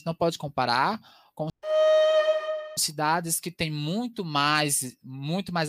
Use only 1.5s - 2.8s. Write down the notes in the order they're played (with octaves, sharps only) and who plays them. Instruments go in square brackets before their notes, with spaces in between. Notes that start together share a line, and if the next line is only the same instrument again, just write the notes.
[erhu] D#5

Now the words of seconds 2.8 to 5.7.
cidades que têm muito mais, muito mais